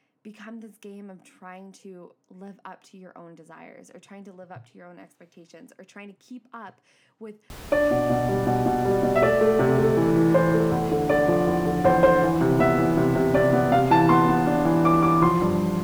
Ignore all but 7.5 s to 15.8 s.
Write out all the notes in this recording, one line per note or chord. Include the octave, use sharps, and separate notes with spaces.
D4 D5
B2
B2
G3
B2
B2
G3
B2
E5
A3 D5
A3
C3
A3
E3
E3
E3 C5
A3
E2
D3
D3 D5
F3
E2
D3
E2 C5
D3 C5
E3
C3
B3 E5
E3
C3
C3
C3 D5
B3
C3 F5
E3 A5
B3 C6
B3
D4
E3
E3 D6
E3 D6
F3 C6
G2